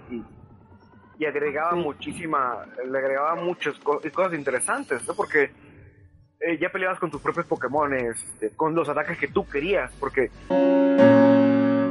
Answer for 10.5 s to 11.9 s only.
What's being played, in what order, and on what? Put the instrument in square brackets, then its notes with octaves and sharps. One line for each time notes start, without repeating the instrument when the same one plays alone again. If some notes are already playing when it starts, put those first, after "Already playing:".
Already playing: [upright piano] F#3 C#4 F4
A#2 F#3 C#4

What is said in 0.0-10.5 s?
Y, y agregaba Sí. muchísima, le agregaba muchas co- cosas interesantes, ¿no? Porque eh, ya peleabas con tus propios Pokémon, este, con los ataques que tú querías, porque